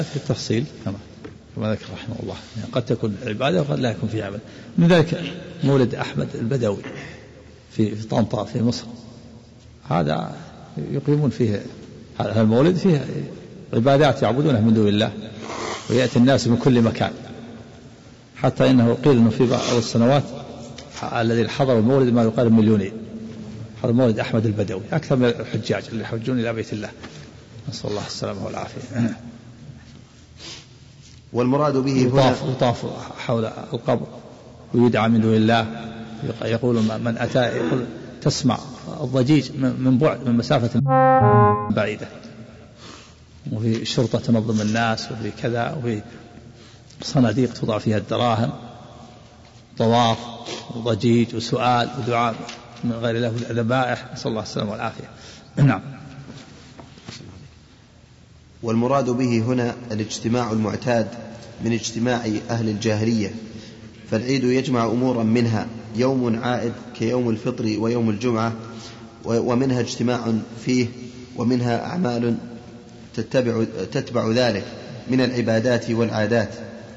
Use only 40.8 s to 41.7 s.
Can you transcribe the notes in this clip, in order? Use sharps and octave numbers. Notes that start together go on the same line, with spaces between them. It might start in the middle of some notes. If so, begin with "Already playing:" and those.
Already playing: C#3
C4
A#2 G#3
A#2
G#2